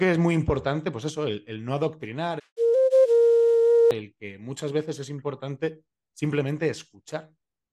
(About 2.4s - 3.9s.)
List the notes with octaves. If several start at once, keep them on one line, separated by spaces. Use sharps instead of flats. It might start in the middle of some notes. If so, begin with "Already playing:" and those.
A#4
C5
C5
A#4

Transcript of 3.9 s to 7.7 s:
el que muchas veces es importante simplemente escuchar,